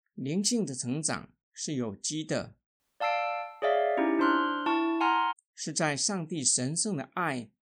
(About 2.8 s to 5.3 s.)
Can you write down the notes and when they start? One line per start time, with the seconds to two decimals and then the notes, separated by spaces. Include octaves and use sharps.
3.00 D5 F5 A5 E6 C7 D7
3.62 G#4 C#5 D5 E5 F5
3.97 C#4 D#4 E4 G4
4.19 D4 C5 C6 F6 F#6
4.66 E4 A5 C#6
5.00 F#5 G#5 A#5 C6 F6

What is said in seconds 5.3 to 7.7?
是在上帝神圣的爱